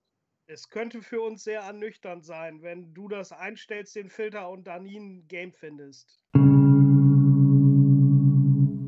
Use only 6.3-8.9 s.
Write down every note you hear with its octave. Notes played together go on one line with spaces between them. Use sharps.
C2 C#3